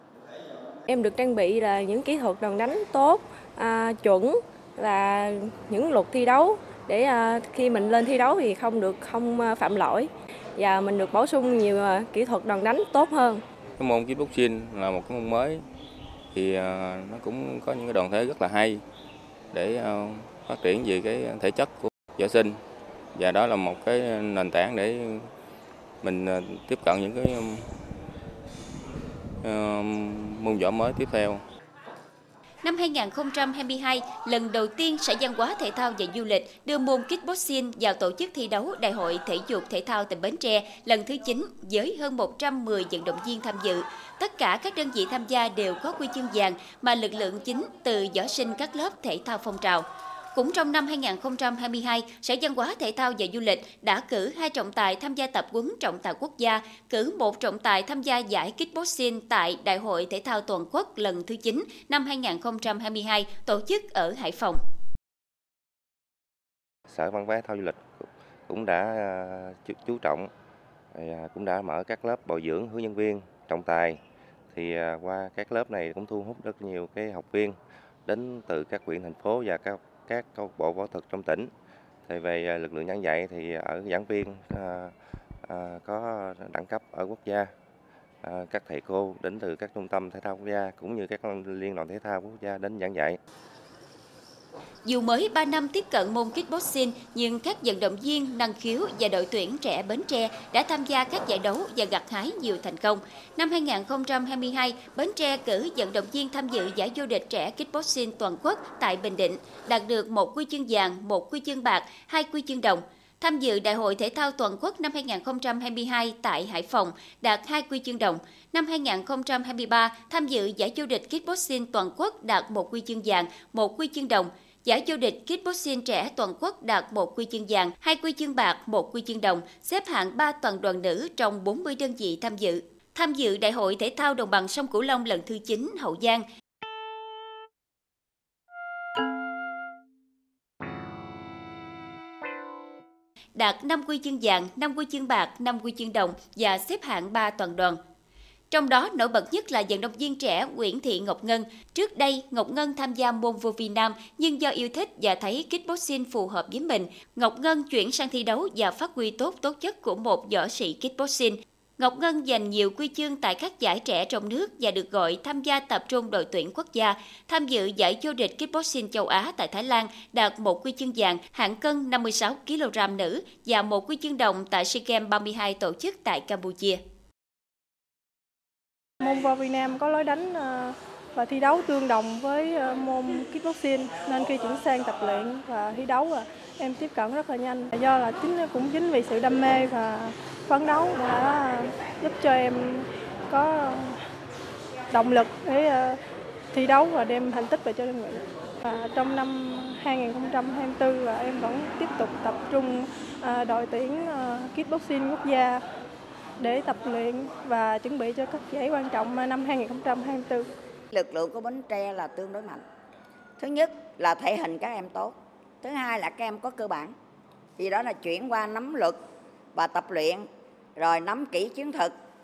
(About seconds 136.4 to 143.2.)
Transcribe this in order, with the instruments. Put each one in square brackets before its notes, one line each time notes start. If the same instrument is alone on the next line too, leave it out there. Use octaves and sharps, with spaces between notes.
[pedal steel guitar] A4
[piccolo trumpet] F5
[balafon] C4 A4 B5
[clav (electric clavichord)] G#1 F2 C#3 [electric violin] E4 F#5
[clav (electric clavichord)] D4 B4 C5